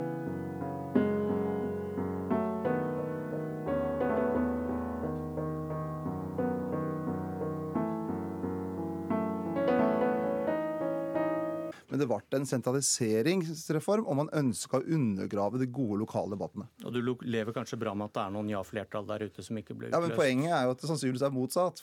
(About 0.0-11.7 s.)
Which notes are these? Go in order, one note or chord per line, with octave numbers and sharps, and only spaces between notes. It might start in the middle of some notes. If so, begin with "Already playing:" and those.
Already playing: C#3 E3 B3
F#2
C#3
F#2 G#3
F#2
F#2
F#2
F#3 A3
D#3 B3
D#3
D#3
E2 C#4
E2 B3
A3
B3
E2 B3
E2
D#3
D#3
D#3
F#2
F#2 B3
D#3
F#2
D#3
E3 A3
F#2
F#2
E3
F#2 A3
E3
C#4
B3
E3 A3
B3
E3
C#4
E3 D#4
E3 C#4
E3 D#4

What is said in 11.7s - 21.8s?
men det ble en sentraliseringsreform, og man ønska å undergrave de gode lokale debattene. Og Du lever kanskje bra med at det er noen ja-flertall der ute som ikke ble utløst? Ja, men Poenget er jo at det sannsynligvis er motsatt.